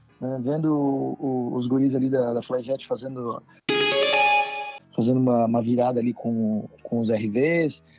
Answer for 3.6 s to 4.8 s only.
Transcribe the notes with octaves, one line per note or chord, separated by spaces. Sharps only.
G#4
G#4
C#5
D5
G#5